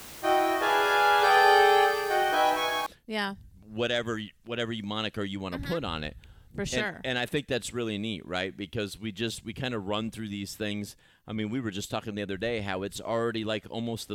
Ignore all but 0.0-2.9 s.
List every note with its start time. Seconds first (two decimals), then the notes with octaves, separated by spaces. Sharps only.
0.23 E4 F#4 D#5 G5
0.61 G#4 B4 D5 F5 G#5 A5
1.23 G#4 A4 D5 G5 G6
2.10 F#4 D#5 F#5 G5
2.32 D#4 B4 E5 G5 G#5
2.56 G#5 C#6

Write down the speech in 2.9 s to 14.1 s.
yeah whatever whatever you moniker you want to put on it for And- sure. And, I think that's really neat, right? Because we just we kind of run through these things. I mean, we were just talking the other day how it's already like almost the